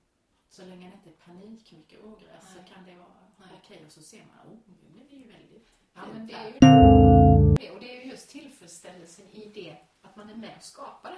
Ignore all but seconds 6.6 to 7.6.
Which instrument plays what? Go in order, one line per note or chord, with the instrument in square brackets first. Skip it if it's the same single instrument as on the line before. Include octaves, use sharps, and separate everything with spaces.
[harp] A#2 D3 [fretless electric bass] C4 [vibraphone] F5
[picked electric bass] C#2 F#2 G#3